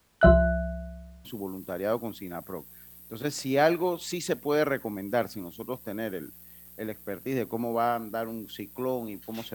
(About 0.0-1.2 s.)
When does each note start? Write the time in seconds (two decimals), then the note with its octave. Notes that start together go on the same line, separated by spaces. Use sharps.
0.21 C2 F3 E5 F#6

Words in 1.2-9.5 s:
su voluntariado con SINAPRO. Entonces, si algo sí se puede recomendar, si nosotros tener el, el expertise de cómo va a andar un ciclón y cómo se